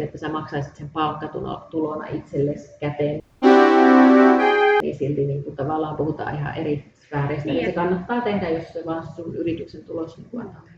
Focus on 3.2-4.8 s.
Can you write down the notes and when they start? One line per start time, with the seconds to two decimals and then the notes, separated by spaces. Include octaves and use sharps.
3.42 C4 D4 E4 F#4 G4
4.38 G#4 G5